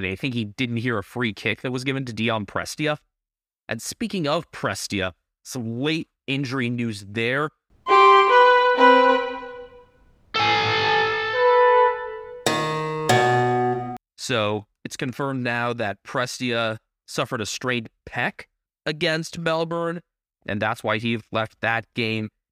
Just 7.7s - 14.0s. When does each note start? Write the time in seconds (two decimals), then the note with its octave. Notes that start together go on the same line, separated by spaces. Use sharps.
7.88 G4 C6
8.30 B4
8.76 C4 B4
10.36 A4 G#5
11.35 B4
12.46 D#3
13.09 B2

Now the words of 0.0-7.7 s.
I think he didn't hear a free kick that was given to Dion Prestia. And speaking of Prestia, some late injury news there.